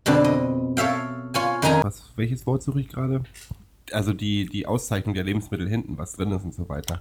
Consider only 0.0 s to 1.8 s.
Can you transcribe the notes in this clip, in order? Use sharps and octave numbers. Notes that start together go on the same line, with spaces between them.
F2 B2 D3 C4 D4
D#5
A4 C#5 E5 F5 G5
F4 C#5 G#5
F2 D#3 C#4 D#4 G#5 A#5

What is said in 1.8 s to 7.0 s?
Was, welches Wort suche ich gerade? Also die, die Auszeichnung der Lebensmittel hinten, was drin ist und so weiter.